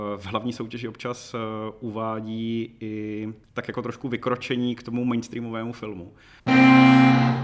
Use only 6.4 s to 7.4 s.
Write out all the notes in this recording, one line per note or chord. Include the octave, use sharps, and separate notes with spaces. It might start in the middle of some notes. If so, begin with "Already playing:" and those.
C3 A#3 C4